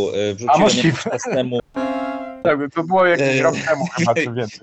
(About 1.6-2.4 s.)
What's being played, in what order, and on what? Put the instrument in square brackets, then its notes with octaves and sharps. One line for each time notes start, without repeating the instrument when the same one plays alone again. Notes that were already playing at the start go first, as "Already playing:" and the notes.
[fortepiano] C4 [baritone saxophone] C#4 [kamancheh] E5 F5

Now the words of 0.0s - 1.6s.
E, wrzuciłem A możliwe. Temu.